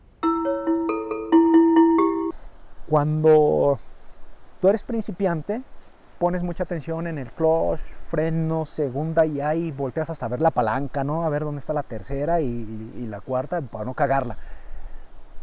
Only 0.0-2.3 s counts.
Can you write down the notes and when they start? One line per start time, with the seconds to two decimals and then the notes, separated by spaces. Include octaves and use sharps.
0.23 E4 E6
0.45 C#5
0.67 E4
0.89 A4
1.11 A4
1.32 E4
1.54 E4
1.76 E4
1.98 G4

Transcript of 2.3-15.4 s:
Cuando tú eres principiante, pones mucha atención en el clutch, freno, segunda y ahí volteas hasta ver la palanca, ¿no? A ver dónde está la tercera y, la cuarta para no cagarla.